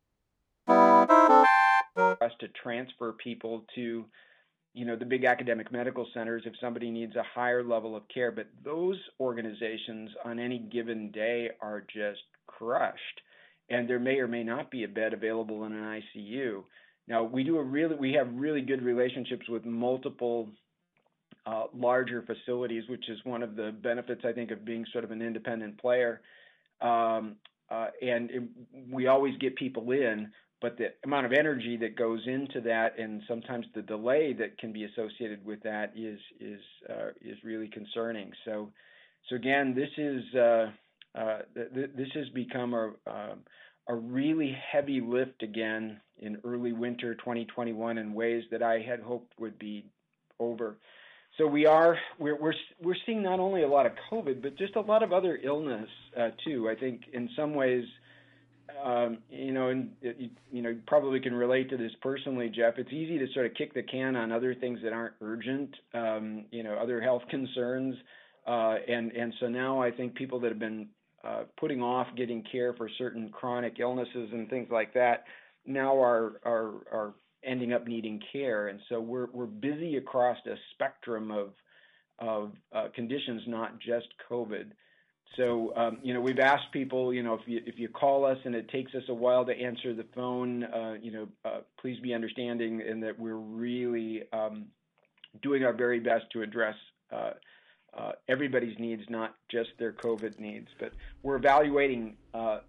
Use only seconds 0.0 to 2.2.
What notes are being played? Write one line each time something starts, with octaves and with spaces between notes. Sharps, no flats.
G3 B3 E4
D#4 E4 C5 E5
C4 D4 A4
G5 A5 C6
F#3 A#4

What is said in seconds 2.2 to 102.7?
us to transfer people to you know the big academic medical centers if somebody needs a higher level of care but those organizations on any given day are just crushed. And there may or may not be a bed available in an ICU now we do a really we have really good relationships with multiple uh, larger facilities which is one of the benefits I think of being sort of an independent player. Um, uh, and it, we always get people in but the amount of energy that goes into that and sometimes the delay that can be associated with that is is uh, is really concerning so so again this is uh, uh, th- this has become a um, a really heavy lift again in early winter 2021 in ways that I had hoped would be over. So we are we're we're we're seeing not only a lot of COVID, but just a lot of other illness uh, too. I think in some ways, um, you know, and you, you know, probably can relate to this personally, Jeff. It's easy to sort of kick the can on other things that aren't urgent, um, you know, other health concerns, uh, and and so now I think people that have been uh, putting off getting care for certain chronic illnesses and things like that now are are are ending up needing care, and so we're we're busy across a spectrum of of uh, conditions, not just COVID. So um, you know, we've asked people, you know, if you if you call us and it takes us a while to answer the phone, uh, you know, uh, please be understanding in that we're really um, doing our very best to address uh, uh, everybody's needs, not just their COVID needs. But we're evaluating uh,